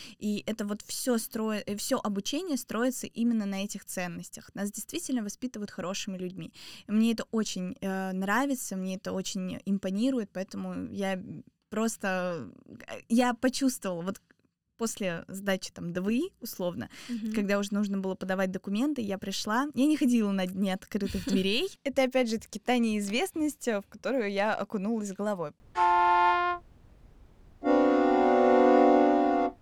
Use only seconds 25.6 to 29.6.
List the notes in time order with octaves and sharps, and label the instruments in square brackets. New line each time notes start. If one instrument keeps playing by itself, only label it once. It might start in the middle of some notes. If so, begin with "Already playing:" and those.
[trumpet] F4 [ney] A5
[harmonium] B3 C4 D4 F#4 F5